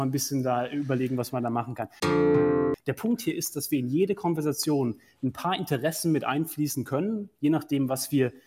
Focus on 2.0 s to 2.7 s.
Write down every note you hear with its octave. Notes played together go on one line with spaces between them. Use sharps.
F2 D3 F3
C3